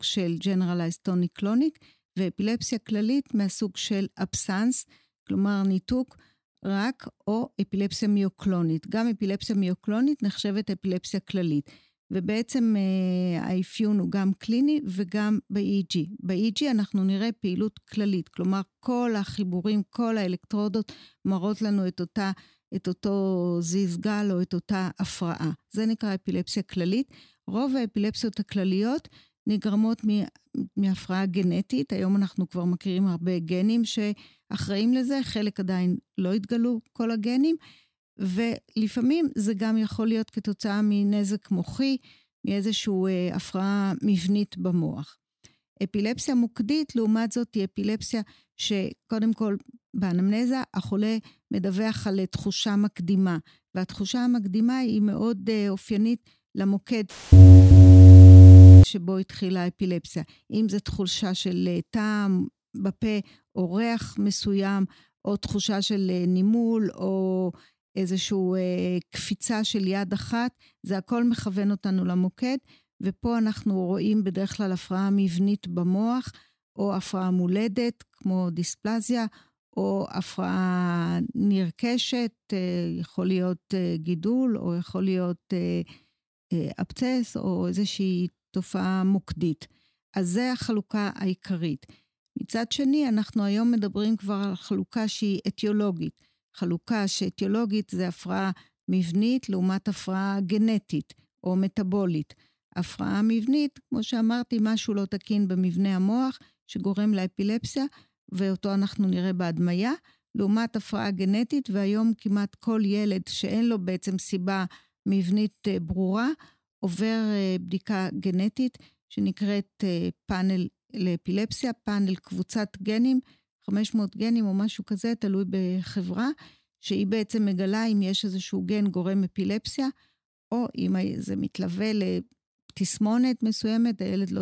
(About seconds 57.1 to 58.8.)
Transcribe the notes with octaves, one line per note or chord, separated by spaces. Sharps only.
F#2
F#2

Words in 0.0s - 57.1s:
של Generalized Tonic Clonic ואפילפסיה כללית מהסוג של אבסנס, כלומר ניתוק רק או אפילפסיה מיוקלונית. גם אפילפסיה מיוקלונית נחשבת אפילפסיה כללית. ובעצם אה, האפיון הוא גם קליני וגם ב-EG. ב-EG אנחנו נראה פעילות כללית, כלומר כל החיבורים, כל האלקטרודות מראות לנו את, אותה, את אותו זיז גל או את אותה הפרעה. זה נקרא אפילפסיה כללית. רוב האפילפסיות הכלליות נגרמות מהפרעה גנטית, היום אנחנו כבר מכירים הרבה גנים שאחראים לזה, חלק עדיין לא התגלו כל הגנים, ולפעמים זה גם יכול להיות כתוצאה מנזק מוחי, מאיזושהי אה, הפרעה מבנית במוח. אפילפסיה מוקדית, לעומת זאת, היא אפילפסיה שקודם כל באנמנזה החולה מדווח על תחושה מקדימה, והתחושה המקדימה היא מאוד אה, אופיינית למוקד